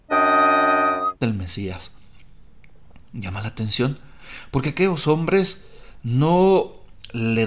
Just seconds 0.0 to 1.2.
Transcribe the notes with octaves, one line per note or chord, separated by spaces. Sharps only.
F#2 D4 D#5 G5 D#6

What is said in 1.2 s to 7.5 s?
del Mesías. Llama la atención, porque aquellos hombres no le